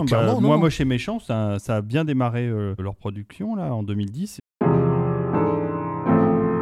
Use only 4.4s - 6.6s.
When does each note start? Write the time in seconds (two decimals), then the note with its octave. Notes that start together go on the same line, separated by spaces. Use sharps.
4.61 E2 C3 F3 G#3
5.33 G#2 E3 G#3 D4 A4
6.06 A1 G#2 F3 A3 C4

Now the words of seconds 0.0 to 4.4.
Bah, non. Moi, Moche et Méchant, ça, ça a bien démarré euh, leur production là en 2010